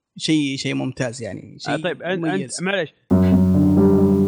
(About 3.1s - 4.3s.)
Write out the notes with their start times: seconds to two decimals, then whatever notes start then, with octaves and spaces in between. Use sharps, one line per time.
3.11 F#2
3.32 F#2
3.54 D3
3.77 G3
3.98 G3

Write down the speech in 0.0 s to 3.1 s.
شيء شيء ممتاز يعني شيء آه طيب أنت معلش